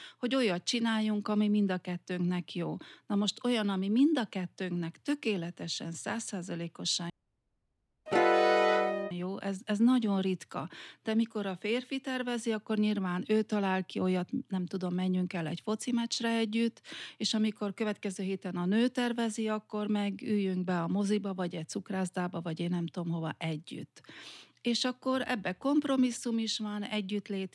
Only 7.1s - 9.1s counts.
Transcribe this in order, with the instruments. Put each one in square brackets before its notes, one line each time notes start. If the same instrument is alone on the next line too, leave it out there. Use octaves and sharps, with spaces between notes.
[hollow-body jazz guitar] G3 F4 [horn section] A4 B4 [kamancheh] D#5 [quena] F#5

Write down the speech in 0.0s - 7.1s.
hogy olyat csináljunk, ami mind a kettőnknek jó. Na most olyan, ami mind a kettőnknek tökéletesen, százszázalékosan